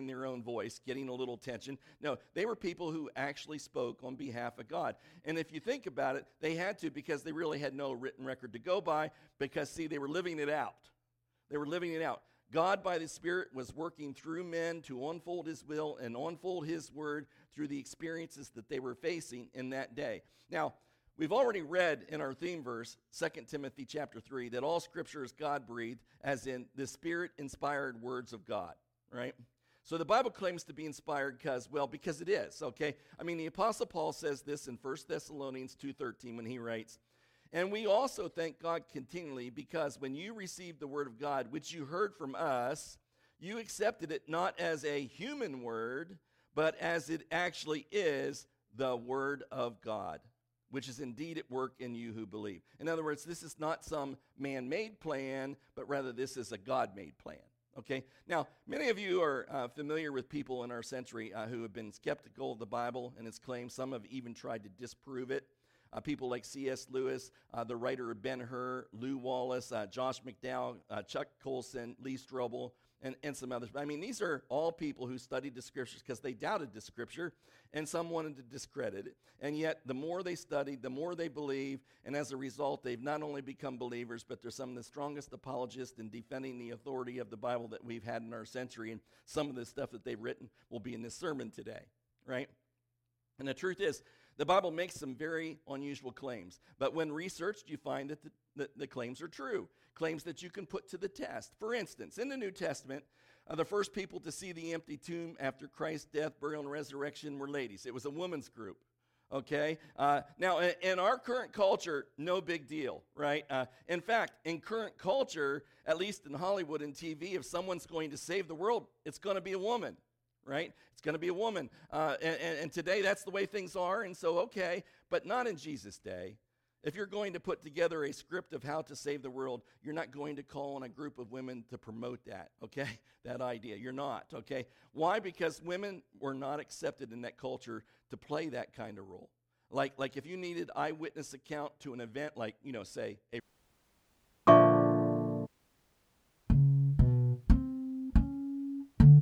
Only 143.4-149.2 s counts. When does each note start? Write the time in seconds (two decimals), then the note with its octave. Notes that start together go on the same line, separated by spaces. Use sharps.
144.47 A#2 D3 F3 E5 C#6 D6
146.50 C#3
146.99 B2
147.50 C4
148.16 C#4
149.00 D3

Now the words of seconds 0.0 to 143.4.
their own voice, getting a little attention. No, they were people who actually spoke on behalf of God. And if you think about it, they had to because they really had no written record to go by, because, see, they were living it out. They were living it out. God, by the Spirit, was working through men to unfold His will and unfold His word through the experiences that they were facing in that day. Now, We've already read in our theme verse, 2 Timothy chapter 3, that all scripture is God breathed, as in the spirit inspired words of God, right? So the Bible claims to be inspired because, well, because it is, okay? I mean, the Apostle Paul says this in 1 Thessalonians 2.13 when he writes, And we also thank God continually because when you received the word of God, which you heard from us, you accepted it not as a human word, but as it actually is the word of God which is indeed at work in you who believe. In other words, this is not some man made plan, but rather this is a God made plan. Okay? Now, many of you are uh, familiar with people in our century uh, who have been skeptical of the Bible and its claims. Some have even tried to disprove it. Uh, people like C.S. Lewis, uh, the writer of Ben Hur, Lew Wallace, uh, Josh McDowell, uh, Chuck Colson, Lee Strobel, and, and some others. But I mean, these are all people who studied the scriptures because they doubted the scripture, and some wanted to discredit it. And yet, the more they studied, the more they believe, and as a result, they've not only become believers, but they're some of the strongest apologists in defending the authority of the Bible that we've had in our century. And some of the stuff that they've written will be in this sermon today, right? And the truth is, the Bible makes some very unusual claims, but when researched, you find that the, the, claims are true, claims that you can put to the test. For instance, in the New Testament, uh, the first people to see the empty tomb after Christ's death, burial, and resurrection were ladies. It was a women's group. Okay? Uh, now, in, in, our current culture, no big deal, right? Uh, in fact, in current culture, at least in Hollywood and TV, if someone's going to save the world, it's going to be a woman right? It's going to be a woman. Uh, and, and, today that's the way things are, and so okay, but not in Jesus' day. If you're going to put together a script of how to save the world, you're not going to call on a group of women to promote that, okay? That idea. You're not, okay? Why? Because women were not accepted in that culture to play that kind of role. Like, like if you needed eyewitness account to an event like, you know, say a